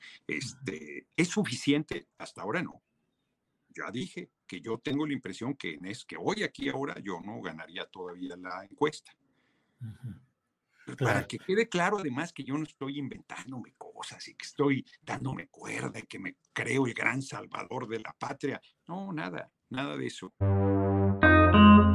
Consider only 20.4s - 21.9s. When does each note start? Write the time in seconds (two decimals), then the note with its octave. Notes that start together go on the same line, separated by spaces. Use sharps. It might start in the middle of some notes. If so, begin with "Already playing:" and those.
Already playing: G2
21.23 F2 D#4
21.54 G#3